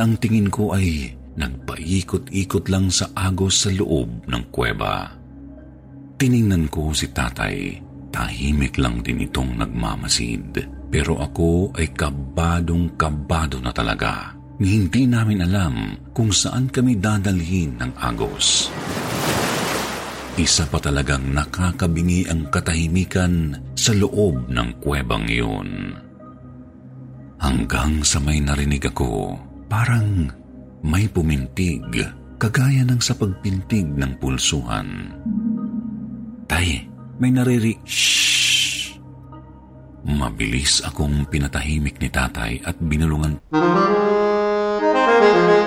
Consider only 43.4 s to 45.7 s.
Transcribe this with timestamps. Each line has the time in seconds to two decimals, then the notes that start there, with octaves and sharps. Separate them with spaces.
43.53 D#3
43.61 F3
43.74 G3
43.87 G#3
44.80 D#4
44.94 C4
45.07 A#3
45.20 G#3
45.33 F3
45.47 G#3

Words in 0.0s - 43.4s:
na ang tingin ko ay nagpaikot-ikot lang sa agos sa loob ng kuweba. Tiningnan ko si tatay, tahimik lang din itong nagmamasid. Pero ako ay kabadong kabado na talaga. Hindi namin alam kung saan kami dadalhin ng agos. Isa pa talagang nakakabingi ang katahimikan sa loob ng kuwebang iyon. Hanggang sa may narinig ako, parang may pumintig, kagaya ng sa pagpintig ng pulsuhan. Tay, may nariri... Shhh! Mabilis akong pinatahimik ni tatay at binulungan